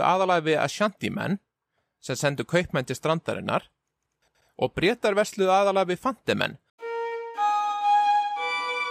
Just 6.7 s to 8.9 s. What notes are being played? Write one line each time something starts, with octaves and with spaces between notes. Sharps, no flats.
A#4
G#5 D#6
G#5
B4 D6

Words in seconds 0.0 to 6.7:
aðalega við Ashanti-menn, sem sendu kaupmenn til strandarinnar, og brettar versluðu aðalega við Fantemenn,